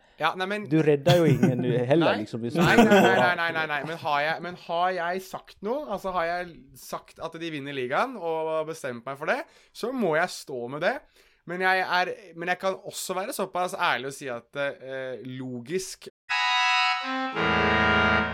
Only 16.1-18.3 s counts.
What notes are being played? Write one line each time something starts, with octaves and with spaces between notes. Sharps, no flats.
F#5 G#5 A#5 B5 D#6 E6
C4
E2 A2 G#3 A#4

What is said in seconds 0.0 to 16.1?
Ja, nei, men... Du redder jo ingen heller, nei. liksom. Nei, nei, nei, nei, nei, Men, har jeg, men har jeg sagt noe, altså har jeg sagt at de vinner ligaen, og bestemt meg for det, så må jeg stå med det. Men jeg, er, men jeg kan også være såpass ærlig og si at eh, logisk